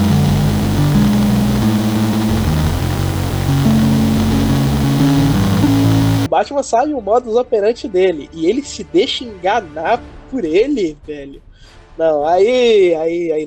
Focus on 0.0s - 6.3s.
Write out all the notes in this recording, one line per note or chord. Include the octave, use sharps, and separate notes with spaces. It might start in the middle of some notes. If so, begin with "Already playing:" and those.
Already playing: F#2 G#3
D3
G1
G1
G1
D3
B1 G#3
B1
B1
B1
A2
A2
A2
A2
F1
D#2
F1
F1
F#1
F#1
F#1
C#3
F#1 A3
C#3
F#1
F#1
C#3
C#3
C#2
C#3
D3 C#4
A1
G2
A1
D4
A2 C#4
A1
A2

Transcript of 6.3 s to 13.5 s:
Batman sabe o modus operandi dele e ele se deixa enganar por ele, velho. Não, aí, aí, aí